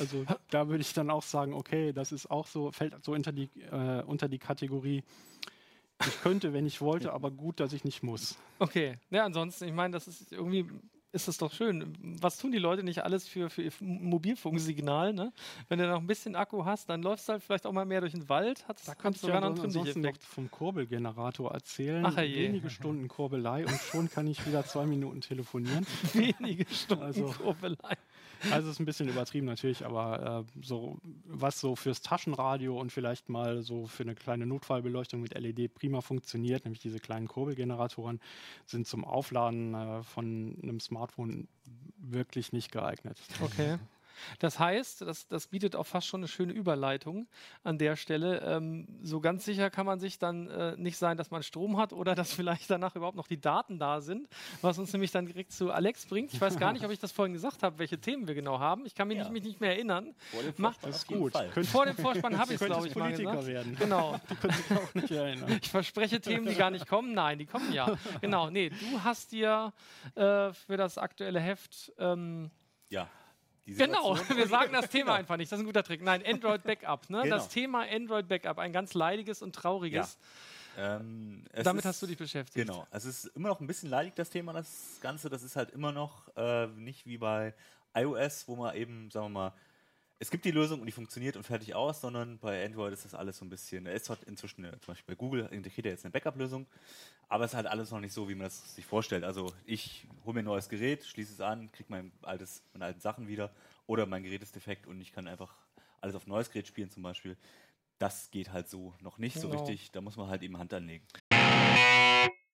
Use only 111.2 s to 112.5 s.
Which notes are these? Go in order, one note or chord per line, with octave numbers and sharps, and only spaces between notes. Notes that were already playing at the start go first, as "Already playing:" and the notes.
C2 A#2
F#4 B4